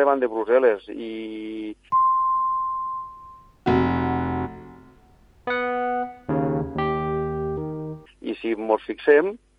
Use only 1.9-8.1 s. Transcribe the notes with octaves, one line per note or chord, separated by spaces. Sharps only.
C6
F1 F#4
B3 F#5
D#2 C#3
D#2 G4
D#3